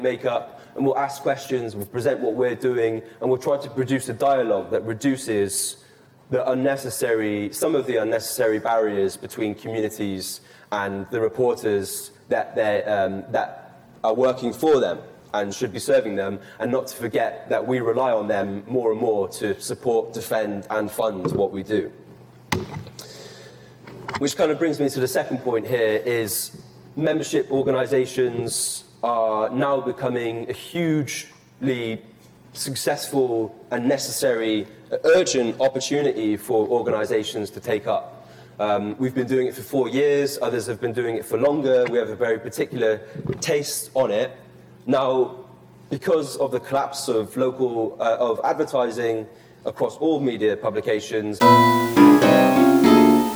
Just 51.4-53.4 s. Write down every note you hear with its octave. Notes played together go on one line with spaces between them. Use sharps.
A#2 B3 B4 E5
C#2 D4 G#4 A#4 B5
C3 G3 C4 D#4 B4 C#5 D#5
C#4 F4
D2 A#3 D#4 G#4 A4 D#5